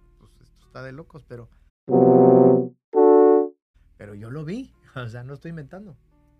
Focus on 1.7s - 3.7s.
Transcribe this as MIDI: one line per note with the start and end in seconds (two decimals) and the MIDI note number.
1.90 2.63 48
1.90 2.63 53
1.90 2.63 54
1.90 2.63 59
2.95 3.42 62
2.95 3.42 66
2.95 3.42 69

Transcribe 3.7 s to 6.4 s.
pero yo lo vi, o sea, no estoy inventando.